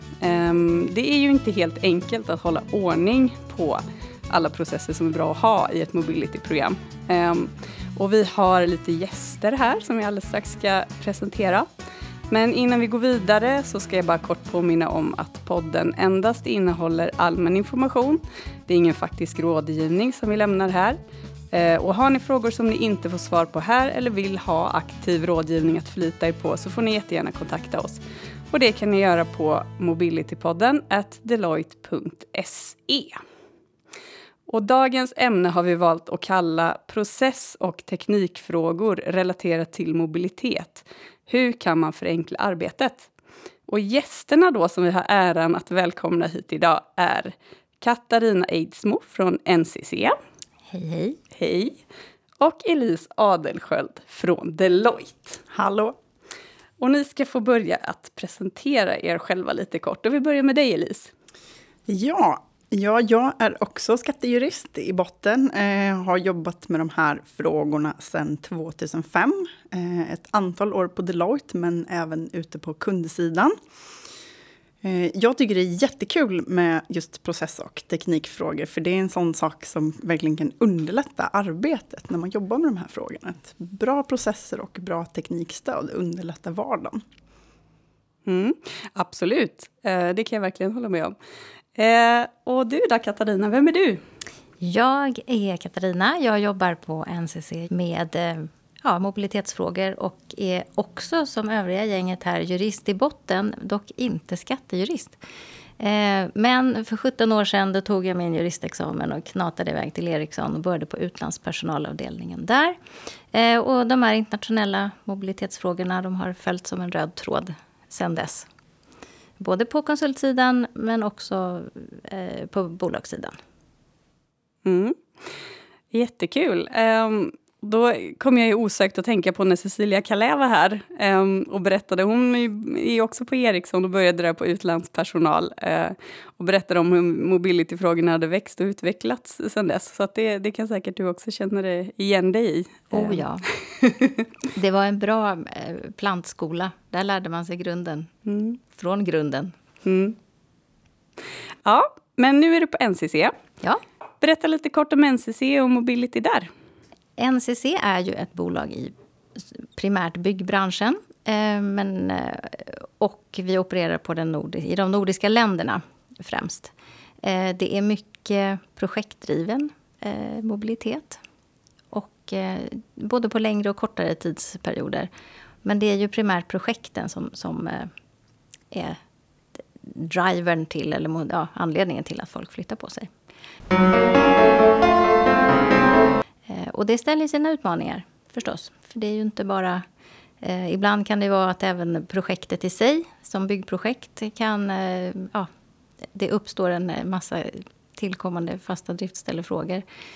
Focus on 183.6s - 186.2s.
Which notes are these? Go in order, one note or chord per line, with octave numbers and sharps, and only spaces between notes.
F#3
A#3
C#4
A3
A3
F4
A3
C4
C#3
C4
A3